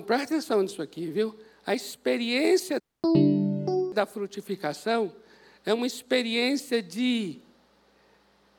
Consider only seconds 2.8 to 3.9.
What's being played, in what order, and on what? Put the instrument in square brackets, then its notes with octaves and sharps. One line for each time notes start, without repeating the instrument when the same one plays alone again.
[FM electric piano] E4
D3 G3 D4
F#4